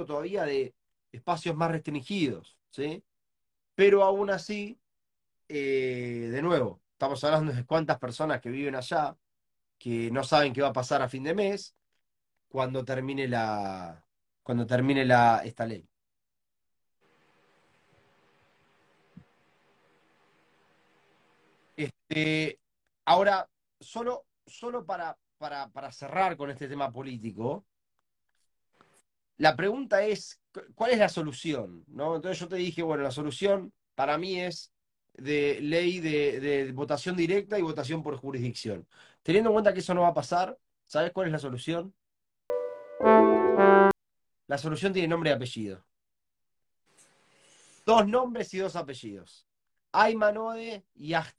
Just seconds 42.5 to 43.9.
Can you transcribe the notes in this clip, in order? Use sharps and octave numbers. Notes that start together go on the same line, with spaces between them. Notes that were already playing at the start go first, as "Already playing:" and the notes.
Already playing: B4 D5
C5
A3 G4 B4
E4 G4
F#4 A4
G4 B4
G3 F#4 A4